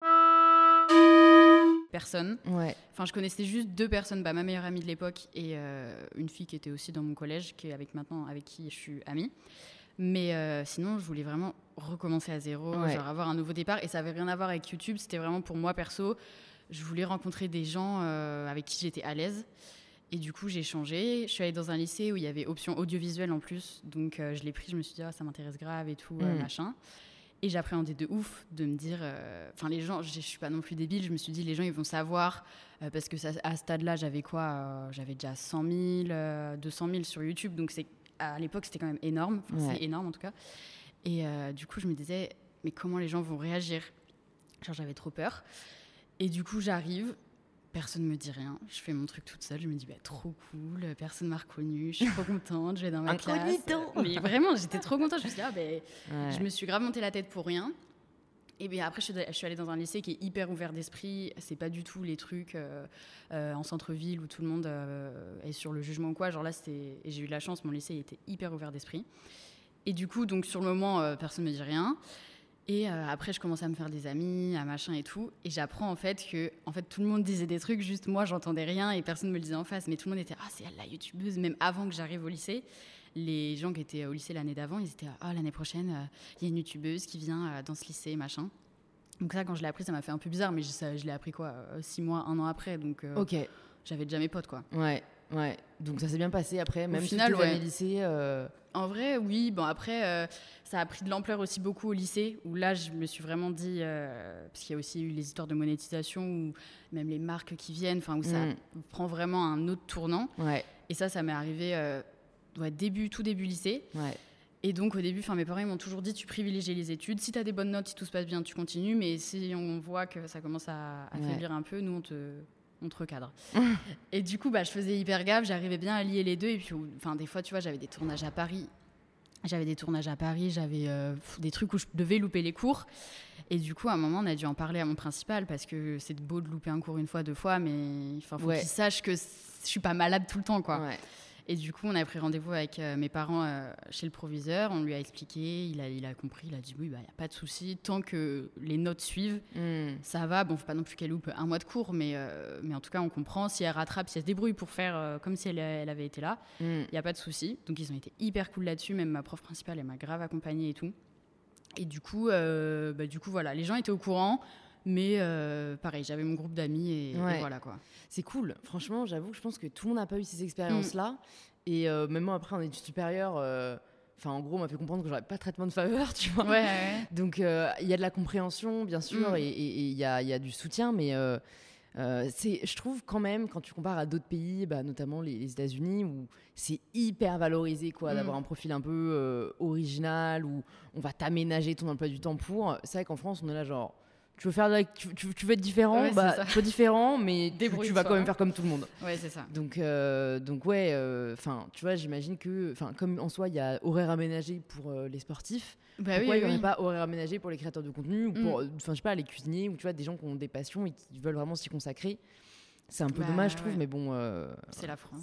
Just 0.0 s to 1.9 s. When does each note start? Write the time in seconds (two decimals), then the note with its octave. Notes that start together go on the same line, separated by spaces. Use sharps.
0.03 E4
0.89 E4 D#5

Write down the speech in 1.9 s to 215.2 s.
personne. Ouais. Enfin, je connaissais juste deux personnes, bah, ma meilleure amie de l'époque et euh, une fille qui était aussi dans mon collège, qui est avec maintenant avec qui je suis amie. Mais euh, sinon, je voulais vraiment recommencer à zéro, genre avoir un nouveau départ, et ça avait rien à voir avec YouTube. C'était vraiment pour moi perso. Je voulais rencontrer des gens euh, avec qui j'étais à l'aise. Et du coup, j'ai changé. Je suis allée dans un lycée où il y avait option audiovisuelle en plus. Donc, euh, je l'ai pris. Je me suis dit, ah, ça m'intéresse grave et tout, euh, mm. machin. Et j'appréhendais de ouf de me dire. Euh, enfin, les gens, je suis pas non plus débile. Je me suis dit, les gens, ils vont savoir. parce que ça, à ce stade-là, j'avais quoi J'avais déjà 100 000, 200 000 sur YouTube. Donc, à l'époque, c'était quand même énorme. C'est énorme en tout cas. Et du coup, je me disais, mais comment les gens vont réagir? Genre, j'avais trop peur. Et du coup, j'arrive, Personne ne me dit rien. Je fais mon truc toute seule. Je me dis, bah, trop cool, personne m'a reconnue. Je suis trop contente, je vais dans ma classe. Mais vraiment, j'étais trop contente. Je me suis dit, ah, ben, je me suis grave monté la tête pour rien. Et bien après, je suis allée dans un lycée qui est hyper ouvert d'esprit. C'est pas du tout les trucs euh, euh, en centre-ville où tout le monde euh, est sur le jugement ou quoi. Genre là, c'était. Et j'ai eu de la chance, mon lycée était hyper ouvert d'esprit. Et du coup, donc sur le moment, personne ne me dit rien. Et euh, après, je commençais à me faire des amis, à machin et tout. Et j'apprends en fait que en fait, tout le monde disait des trucs, juste moi, j'entendais rien et personne ne me le disait en face. Mais tout le monde était Ah, c'est elle la youtubeuse. Même avant que j'arrive au lycée, les gens qui étaient au lycée l'année d'avant, ils étaient Ah, l'année prochaine, euh, il y a une youtubeuse qui vient euh, dans ce lycée, machin. Donc, ça, quand je l'ai appris, ça m'a fait un peu bizarre, mais je, je l'ai appris quoi Six mois, un an après. Donc, ok. J'avais déjà mes potes, quoi. Ouais. Ouais. Donc ça s'est bien passé après, même Au final, ouais. lycée. euh, En vrai, oui. Bon, après, euh, ça a pris de l'ampleur aussi beaucoup au lycée, où là, je me suis vraiment dit, euh, parce qu'il y a aussi eu les histoires de monétisation, ou même les marques qui viennent, enfin, où ça Mm. prend vraiment un autre tournant. Ouais, Et ça, ça m'est arrivé ouais, début, tout début lycée. ouais. Et donc, au début, enfin, mes parents m'ont toujours dit, tu privilégies les études. Si tu as des bonnes notes, si tout se passe bien, tu continues. Mais si on voit que ça commence à, à Ouais. faiblir un peu, nous, on te, on te recadre. et du coup, bah, je faisais hyper gaffe. J'arrivais bien à lier les deux. Et puis, enfin, des fois, tu vois, j'avais des tournages à Paris. J'avais des tournages à Paris, j'avais euh, des trucs où je devais louper les cours. Et du coup, à un moment, on a dû en parler à mon principal parce que c'est beau de louper un cours une fois, deux fois, mais il faut qu'il sache que je suis pas malade tout le temps, quoi. ouais. Et du coup, on a pris rendez-vous avec euh, mes parents euh, chez le proviseur. On lui a expliqué, il a, il a compris, il a dit oui, il n'y a pas de souci. Tant que les notes suivent, Mm. ça va. Bon, faut pas non plus qu'elle loupe un mois de cours, mais, euh, mais en tout cas, on comprend. Si elle rattrape, si elle se débrouille pour faire comme si elle, elle avait été là, Mm. il n'y a pas de souci. Donc, ils ont été hyper cool là-dessus. Même ma prof principale, elle m'a grave accompagnée et tout. Et du coup, bah, du coup, voilà, les gens étaient au courant. Mais euh, pareil, j'avais mon groupe d'amis et, voilà quoi. C'est cool. Franchement, j'avoue que je pense que tout le monde n'a pas eu ces expériences-là. Et euh, même moi, après, en études supérieures, euh, enfin, en gros, on m'a fait comprendre que j'aurais pas de traitement de faveur, tu vois. Ouais, ouais, ouais. Donc, il y a de la compréhension, bien sûr, Mm. et il y a, il y a du soutien, mais euh, je trouve quand même, quand tu compares à d'autres pays, bah, notamment les, les États-Unis, où c'est hyper valorisé, quoi, Mm. d'avoir un profil un peu euh, original, où on va t'aménager ton emploi du temps pour. C'est vrai qu'en France, on est là, genre. Tu veux, faire de la- tu, tu- tu veux être différent, Ouais, bah, sois différent, mais tu, vas quand même faire comme tout le monde. Ouais, c'est ça. Donc, euh, donc ouais, enfin, tu vois, j'imagine que, enfin, comme en soi, il y a horaire aménagé pour euh, les sportifs, Bah pourquoi oui, il n'y aurait oui. pas horaire aménagé pour les créateurs de contenu ou Mm. pour, euh, enfin, je sais pas, les cuisiniers ou tu vois, des gens qui ont des passions et qui veulent vraiment s'y consacrer. C'est un peu Bah, dommage, je trouve, ouais. mais bon, euh, C'est la France.